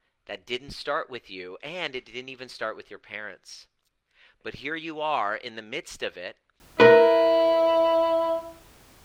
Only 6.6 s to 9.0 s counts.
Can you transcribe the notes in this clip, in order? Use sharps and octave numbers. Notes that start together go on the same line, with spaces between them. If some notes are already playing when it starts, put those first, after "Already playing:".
E4 A#4 B4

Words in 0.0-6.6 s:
that didn't start with you and it didn't even start with your parents. But here you are in the midst of it